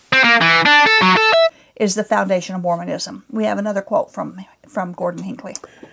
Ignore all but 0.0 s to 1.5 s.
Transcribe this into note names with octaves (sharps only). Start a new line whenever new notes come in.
C4
A#3
E3
D4
A4
F#3
A4
E5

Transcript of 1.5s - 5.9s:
is the foundation of Mormonism. We have another quote from from Gordon Hinckley.